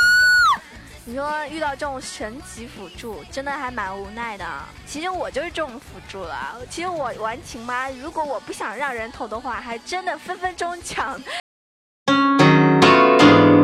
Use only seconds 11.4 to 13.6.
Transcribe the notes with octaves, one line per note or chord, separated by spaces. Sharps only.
C#4
D#3 F#3 G#4
A3 B3 F4 F#4 C#5
E2 G#2 G#3 B3 D4 F5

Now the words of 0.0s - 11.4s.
你说遇到这种神级辅助，真的还蛮无奈的。其实我就是这种辅助了。其实我玩琴妈，如果我不想让人头的话，还真的分分钟抢